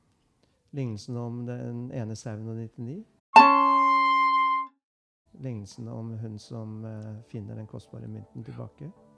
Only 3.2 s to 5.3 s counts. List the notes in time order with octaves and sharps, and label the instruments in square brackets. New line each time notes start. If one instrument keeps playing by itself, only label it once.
[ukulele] C#4 A5 [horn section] C6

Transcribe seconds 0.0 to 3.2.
Lignelsen om den ene sauen og 99.